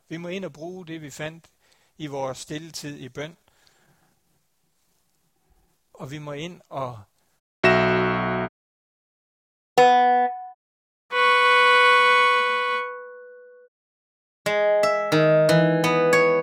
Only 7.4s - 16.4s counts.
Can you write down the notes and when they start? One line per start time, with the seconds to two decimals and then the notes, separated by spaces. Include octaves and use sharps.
7.63 B1 F#4 E5 A#6 E7
9.78 B3
11.13 B4 C#6
14.46 G#3
14.83 E5
15.12 D#3
15.49 E3
15.84 B3
16.13 C#5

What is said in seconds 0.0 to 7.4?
Vi må ind og bruge det, vi fandt i vores stilletid i bøn. Og vi må ind og